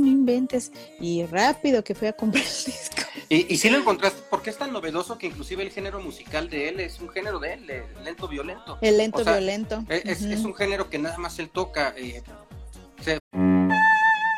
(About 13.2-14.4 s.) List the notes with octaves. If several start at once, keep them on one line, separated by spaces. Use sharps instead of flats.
F#2
A5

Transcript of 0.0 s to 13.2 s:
no inventes. Y rápido que fui a comprar el disco. Y, si lo encontraste, porque es tan novedoso que inclusive el género musical de él es un género de él, lento violento. El lento violento. E, es, un género que nada más él toca. Eh, ¿Se